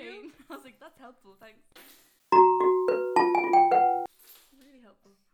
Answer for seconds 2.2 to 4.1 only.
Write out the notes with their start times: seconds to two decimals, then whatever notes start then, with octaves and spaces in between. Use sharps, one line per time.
2.32 F#4 A#5
2.61 F#4
2.88 B4
3.16 F4 A5
3.35 G#5
3.44 F4
3.53 G5
3.71 B4 F#5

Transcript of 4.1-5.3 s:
Really helpful.